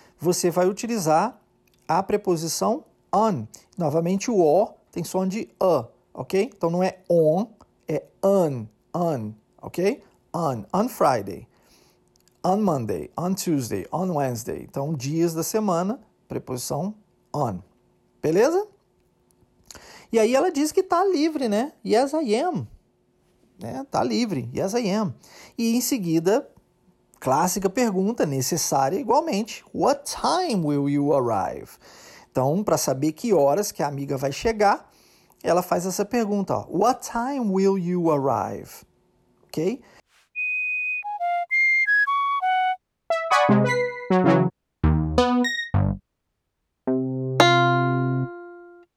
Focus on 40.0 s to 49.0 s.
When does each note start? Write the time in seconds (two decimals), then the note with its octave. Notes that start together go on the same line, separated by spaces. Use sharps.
40.36 D#7
41.04 G#5
41.19 F5
41.51 C7
41.87 G#6
42.07 C#6
42.41 F#5
43.10 E5
43.30 D5 F#5 G#5 B5 C#6 D#6
43.49 C3 G#3
43.64 B4 B6 C7
44.10 F#3
44.24 C#3 E3 F#3
44.84 D#2
45.18 B3
45.44 A#6
45.74 G1
46.87 C3
47.40 F4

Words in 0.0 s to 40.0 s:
você vai utilizar a preposição on. Novamente, o O tem som de A ok? Então não é on, é on, on, ok? On, on Friday, on Monday, on Tuesday, on Wednesday. Então dias da semana, preposição on. Beleza? E aí ela diz que está livre, né? Yes, I am. Né? Tá livre. Yes, I am. E em seguida, clássica pergunta, necessária igualmente. What time will you arrive? Então, para saber que horas que a amiga vai chegar, ela faz essa pergunta: ó, What time will you arrive? Ok?